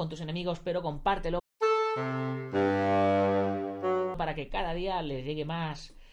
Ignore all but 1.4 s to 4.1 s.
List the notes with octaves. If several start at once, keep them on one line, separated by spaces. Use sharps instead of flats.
A4
C3
G2
F#3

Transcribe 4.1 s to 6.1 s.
para que cada día les llegue más